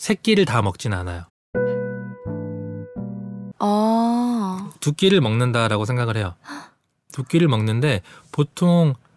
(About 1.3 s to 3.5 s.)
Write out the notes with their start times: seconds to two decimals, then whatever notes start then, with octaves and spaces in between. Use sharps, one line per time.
1.55 B2 G3 A#3 B4
2.25 G#2 E3 A3 D4
2.96 B2 G3 A#3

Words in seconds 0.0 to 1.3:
세 끼를 다 먹진 않아요.